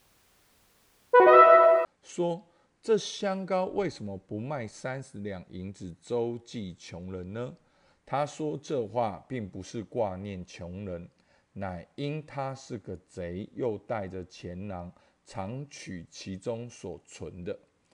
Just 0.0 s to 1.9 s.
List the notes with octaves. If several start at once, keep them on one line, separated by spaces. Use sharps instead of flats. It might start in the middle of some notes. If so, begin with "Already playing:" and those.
B4
F#4
D#5
E5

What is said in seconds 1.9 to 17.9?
说：“这香膏为什么不卖三十两银子周济穷人呢？”他说这话，并不是挂念穷人，乃因他是个贼，又带着钱囊，常取其中所存的。